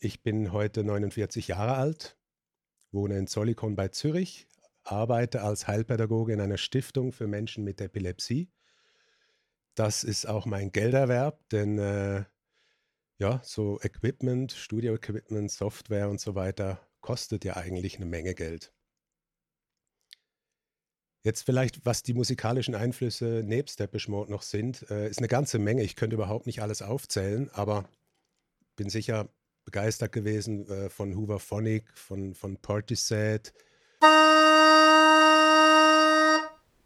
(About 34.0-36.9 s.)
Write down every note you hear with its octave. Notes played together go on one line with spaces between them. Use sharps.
D#4 A#5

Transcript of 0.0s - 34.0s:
Ich bin heute 49 Jahre alt, wohne in Zollikon bei Zürich, arbeite als Heilpädagoge in einer Stiftung für Menschen mit Epilepsie das ist auch mein Gelderwerb, denn äh, ja, so Equipment, Studio-Equipment, Software und so weiter kostet ja eigentlich eine Menge Geld. Jetzt vielleicht, was die musikalischen Einflüsse nebst Depeche Mode noch sind, äh, ist eine ganze Menge. Ich könnte überhaupt nicht alles aufzählen, aber bin sicher begeistert gewesen äh, von Hoover Phonic, von, von Portishead,